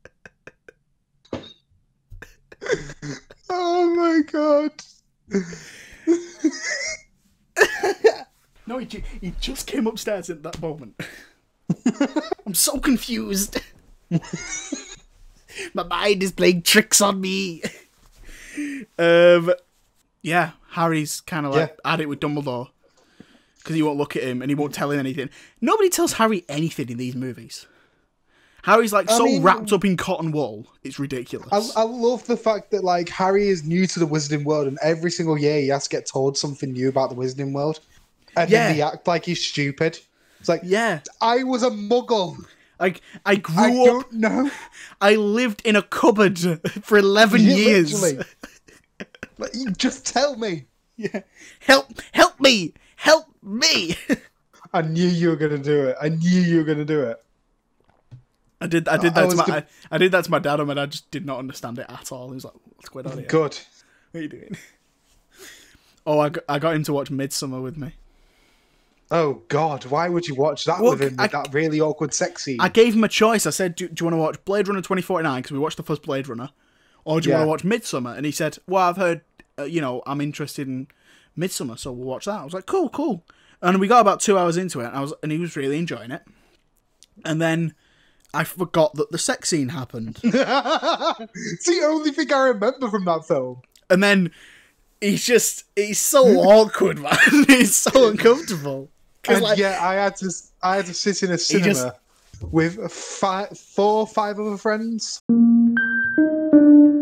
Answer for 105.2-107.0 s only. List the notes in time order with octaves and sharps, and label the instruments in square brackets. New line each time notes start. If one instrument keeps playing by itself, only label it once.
[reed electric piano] A#3
G6
D#4
D4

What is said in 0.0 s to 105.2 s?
Oh my god. no, he, he just came upstairs at that moment. I'm so confused. My mind is playing tricks on me. um, yeah, Harry's kind of like at it with Dumbledore because he won't look at him and he won't tell him anything. Nobody tells Harry anything in these movies. Harry's like I so mean- wrapped up in cotton wool, it's ridiculous. I, I love the fact that like Harry is new to the Wizarding World, and every single year he has to get told something new about the Wizarding World, and Yeah. then they act like he's stupid. It's like, yeah, I was a Muggle. like I grew I up. don't know. I lived in a cupboard for eleven Yeah, years. Like, you just tell me. Yeah. Help! Help me! Help me! I knew you were gonna do it. I knew you were gonna do it. I did. I did I that to was my. com- I, I did that to my dad, and my dad just did not understand it at all. He was like, "What's going on here? Good. What are you doing?" Oh, I got, I got him to watch Midsommar with me. Oh God, why would you watch that Well, with him? With I- that really awkward sex scene. I gave him a choice. I said, "Do, do you want to watch Blade Runner twenty forty nine? Because we watched the first Blade Runner, or do you Yeah. want to watch Midsommar?" And he said, "Well, I've heard, uh, you know, I'm interested in Midsommar, so we'll watch that." I was like, "Cool, cool." And we got about two hours into it, and I was, and he was really enjoying it. And then I forgot that the sex scene happened. it's the only thing I remember from that film. and then he's just he's so awkward, man. he's so uncomfortable. And like, yeah, I had to I had to sit in a cinema just- with five, four, five other friends.